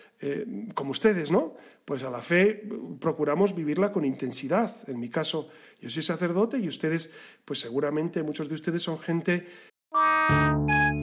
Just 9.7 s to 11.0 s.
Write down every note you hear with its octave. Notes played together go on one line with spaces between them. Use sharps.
D#4 D6
D2
G#5 D#7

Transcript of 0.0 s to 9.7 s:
eh, como ustedes, ¿no? Pues a la fe procuramos vivirla con intensidad. En mi caso, yo soy sacerdote y ustedes, pues seguramente muchos de ustedes son gente